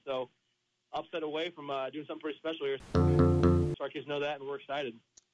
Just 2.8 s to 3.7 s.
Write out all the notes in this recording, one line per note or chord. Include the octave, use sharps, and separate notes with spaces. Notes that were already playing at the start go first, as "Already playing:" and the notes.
F2 D3 F3
F2
F2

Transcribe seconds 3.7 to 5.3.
So our kids know that, and we're excited.